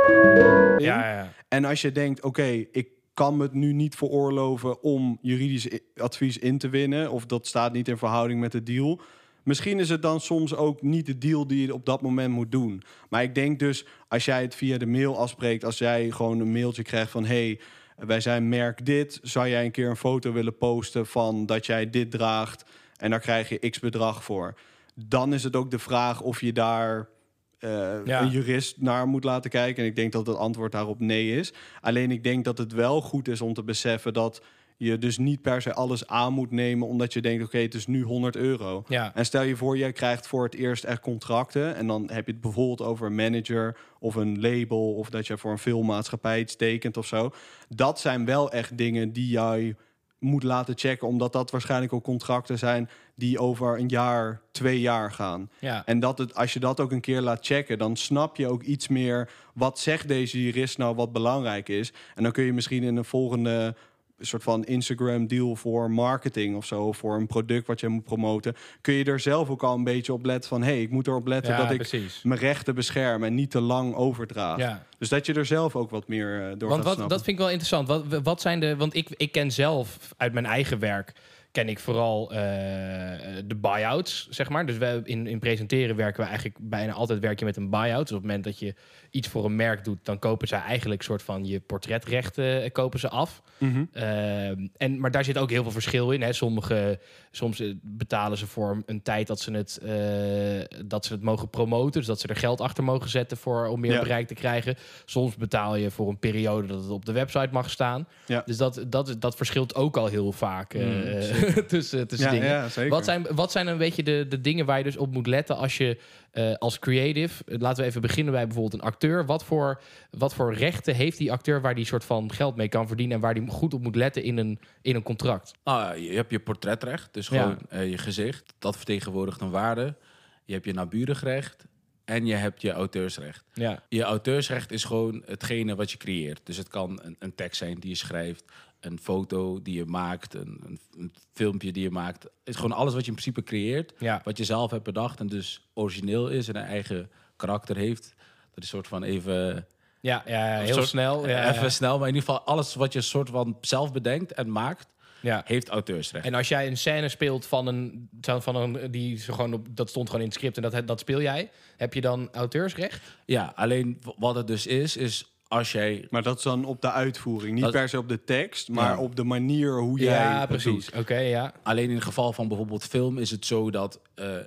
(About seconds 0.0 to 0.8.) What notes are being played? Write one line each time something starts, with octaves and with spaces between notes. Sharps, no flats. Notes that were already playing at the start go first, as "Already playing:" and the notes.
Already playing: C#5
E4
G3
A#4
C#4 B4
G3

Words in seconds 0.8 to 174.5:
in. ja, ja. En als je denkt, oké, ik kan me het nu niet veroorloven om juridisch advies in te winnen, of dat staat niet in verhouding met de deal. Misschien is het dan soms ook niet de deal die je op dat moment moet doen. Maar ik denk dus, als jij het via de mail afspreekt, als jij gewoon een mailtje krijgt van hey, wij zijn merk dit, zou jij een keer een foto willen posten van dat jij dit draagt en daar krijg je x bedrag voor. Dan is het ook de vraag of je daar eh, Ja. een jurist naar moet laten kijken. En ik denk dat het antwoord daarop nee is. Alleen ik denk dat het wel goed is om te beseffen dat je dus niet per se alles aan moet nemen omdat je denkt, oké, het is nu 100 euro. Ja. En stel je voor, jij krijgt voor het eerst echt contracten en dan heb je het bijvoorbeeld over een manager of een label of dat je voor een filmmaatschappij iets tekent of zo. Dat zijn wel echt dingen die jij moet laten checken, omdat dat waarschijnlijk ook contracten zijn die over een jaar, twee jaar gaan. Ja. En dat het, als je dat ook een keer laat checken, dan snap je ook iets meer wat zegt deze jurist nou wat belangrijk is. En dan kun je misschien in een volgende soort van Instagram deal voor marketing of zo, voor een product wat je moet promoten, kun je er zelf ook al een beetje op letten van, hé, hey, ik moet erop letten Ja, dat ik precies. mijn rechten bescherm en niet te lang overdraag. Ja. Dus dat je er zelf ook wat meer eh, door Want gaat wat, snappen. dat vind ik wel interessant. Wat, wat zijn de. Want ik, ik ken zelf uit mijn eigen werk. Ken ik vooral eh, de buyouts, zeg maar. Dus we, in, in presenteren werken we eigenlijk bijna altijd werk je met een buyout. Dus op het moment dat je iets voor een merk doet, dan kopen ze eigenlijk soort van je portretrechten eh, kopen ze af. Mhm. Eh, en, maar daar zit ook heel veel verschil in. Hè. Sommige, soms eh, betalen ze voor een tijd dat ze, het, dat ze het mogen promoten. Dus dat ze er geld achter mogen zetten voor, om meer Ja. bereik te krijgen. Soms betaal je voor een periode dat het op de website mag staan. Ja. Dus dat, dat, dat verschilt ook al heel vaak Mm, tussen, tussen Ja, dingen. ja, zeker. Wat zijn, wat zijn een beetje de, de dingen waar je dus op moet letten als je eh, als creative... eh, Laten we even beginnen bij bijvoorbeeld een acteur. Wat voor, wat voor rechten heeft die acteur waar die soort van geld mee kan verdienen... en waar die goed op moet letten in een, in een contract? Ah, je hebt je portretrecht, dus Ja. gewoon eh, je gezicht. Dat vertegenwoordigt een waarde. Je hebt je naburig recht en je hebt je auteursrecht. Ja. Je auteursrecht is gewoon hetgene wat je creëert. Dus het kan een, een tekst zijn die je schrijft, een foto die je maakt, een, een, een filmpje die je maakt. Is gewoon alles wat je in principe creëert, Ja. wat je zelf hebt bedacht en dus origineel is en een eigen karakter heeft. Dat is een soort van even Ja, ja, heel soort- snel. Ja, even snel, maar in ieder geval alles wat je soort van zelf bedenkt en maakt, ja. heeft auteursrecht. En als jij een scène speelt van een, van een die zo gewoon op, dat stond gewoon in het script en dat, dat speel jij, heb je dan auteursrecht? Ja, alleen wat het dus is, is als jij... Maar dat is dan op de uitvoering. Niet Dat- per se op de tekst, maar Ja. op de manier hoe jij ja, precies. Oké, ja. Alleen in het geval van bijvoorbeeld film is het zo dat... eh